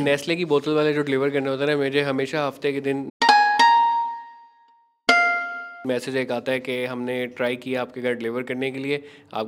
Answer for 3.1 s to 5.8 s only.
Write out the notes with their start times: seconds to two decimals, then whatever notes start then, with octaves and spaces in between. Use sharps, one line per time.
3.22 A#5
3.29 G#5
3.59 A#5
5.09 F5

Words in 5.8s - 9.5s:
मैसेज एक आता है कि हमने ट्राई किया आपके घर डिलीवर करने के लिए। आप